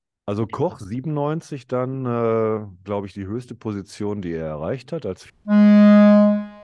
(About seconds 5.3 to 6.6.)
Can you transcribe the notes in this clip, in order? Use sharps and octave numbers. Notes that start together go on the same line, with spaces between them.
G#3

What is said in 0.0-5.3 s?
Also Koch 97 dann, äh, glaube ich, die höchste Position, die er erreicht hat als